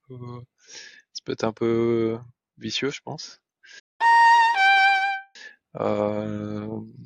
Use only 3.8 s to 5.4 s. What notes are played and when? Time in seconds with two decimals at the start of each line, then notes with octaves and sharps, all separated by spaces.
4.01 A#5
4.57 G5